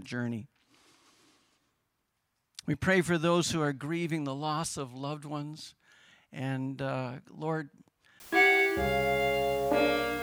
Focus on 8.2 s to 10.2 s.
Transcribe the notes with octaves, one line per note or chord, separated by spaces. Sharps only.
E4 G4 F#5 G#6
C2 C#3 F5
A#3 D4